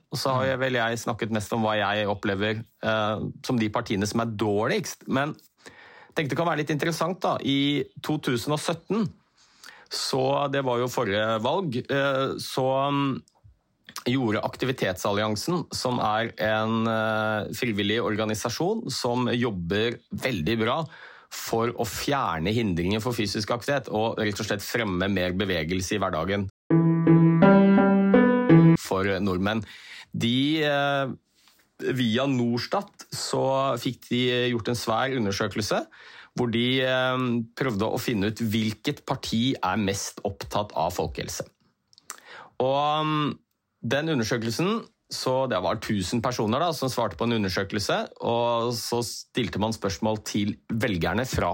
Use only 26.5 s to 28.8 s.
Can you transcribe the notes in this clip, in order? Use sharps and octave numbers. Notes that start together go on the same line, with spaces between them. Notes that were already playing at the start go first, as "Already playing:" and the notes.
E3
E3
G3
G3
B3
E3